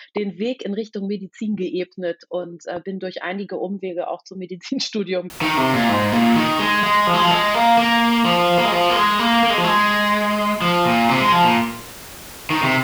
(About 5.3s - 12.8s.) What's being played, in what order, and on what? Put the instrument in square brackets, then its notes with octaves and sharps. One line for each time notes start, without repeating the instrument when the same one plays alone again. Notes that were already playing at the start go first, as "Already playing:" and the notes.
[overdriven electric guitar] D#3
C3
A#2
G#2
A#2
D#3
G#3
G#3
F3
G#3
F3
G#3
A#3
A#3
F3
A#3
G#3
F3
A#3
G#3
A#3
A#3
G#3
F3
G#3
F3
A#2
C3
G#3
F3
A#2
D#3
C3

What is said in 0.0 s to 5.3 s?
den Weg in Richtung Medizin geebnet und äh, bin durch einige Umwege auch zum Medizinstudium